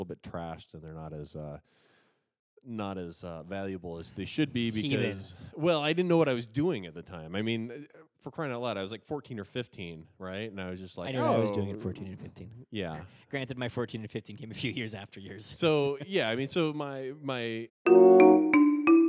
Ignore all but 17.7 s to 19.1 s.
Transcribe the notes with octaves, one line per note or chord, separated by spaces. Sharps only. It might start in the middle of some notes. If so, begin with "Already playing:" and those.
F#3 A#3 C#4 F4 F#4
D#4
D4
E4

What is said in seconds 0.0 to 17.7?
bit trashed, and they're not as uh, not as uh, valuable as they should be Heathen. because well, I didn't know what I was doing at the time. I mean, uh, for crying out loud, I was like fourteen or fifteen, right? And I was just like, I knew what I was doing "Oh, at 14 and 15. Yeah. Granted, my 14 and 15 came a few years after yours. so yeah, I mean, so my my